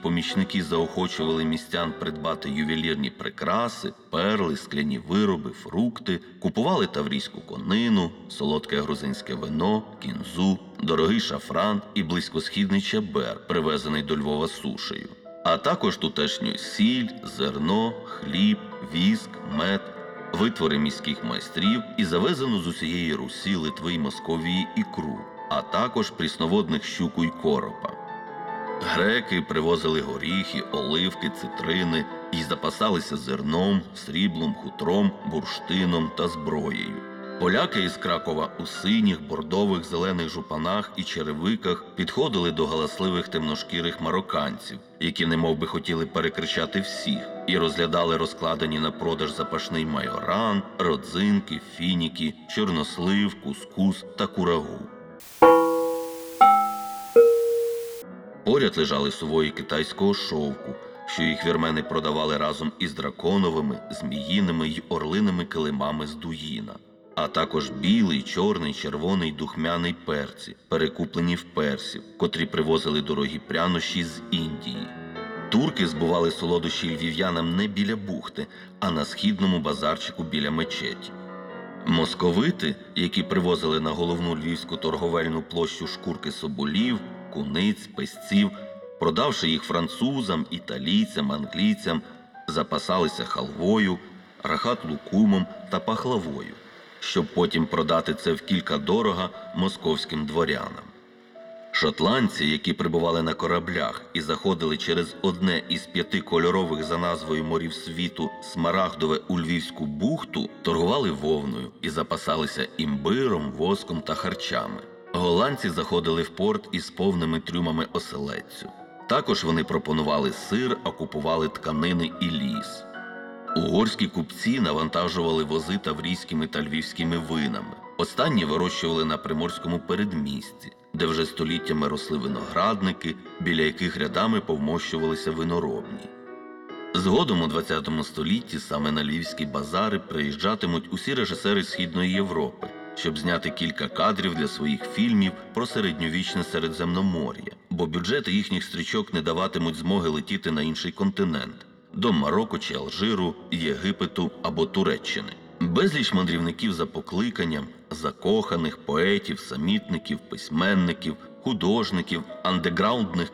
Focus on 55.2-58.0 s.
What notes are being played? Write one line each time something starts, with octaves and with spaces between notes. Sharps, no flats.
E4 B4 G#5 B5 C#6
G5 E6
A#4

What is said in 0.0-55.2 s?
помічники заохочували містян придбати ювелірні прикраси, перли, скляні вироби, фрукти, купували таврійську конину, солодке грузинське вино, кінзу, дорогий шафран і близькосхідний чабер, привезений до Львова сушею, а також тутешню сіль, зерно, хліб, віск, мед. Витвори міських майстрів і завезену з усієї Русі, Литви й Московії ікру, а також прісноводних щуку й коропа. Греки привозили горіхи, оливки, цитрини і запасалися зерном, сріблом, хутром, бурштином та зброєю. Поляки із Кракова у синіх, бордових, зелених жупанах і черевиках підходили до галасливих темношкірих марокканців, які немов би хотіли перекричати всіх, і розглядали розкладені на продаж запашний майоран, родзинки, фініки, чорнослив, кускус та курагу.